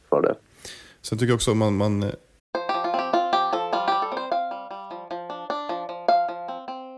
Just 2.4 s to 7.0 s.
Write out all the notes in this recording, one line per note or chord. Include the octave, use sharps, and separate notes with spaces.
F3 C5
G4
F3
F4
C4 G4
C4 F4
F3 G4
F3 A4
G3 F4
G3 G4
A4
C4
C5
C4 F5
G3
G3
F3
F3
D4
D4
F3
F3
F3 F5
F3
C4
C4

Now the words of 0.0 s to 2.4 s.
fördel. Sen tycker jag också man, man,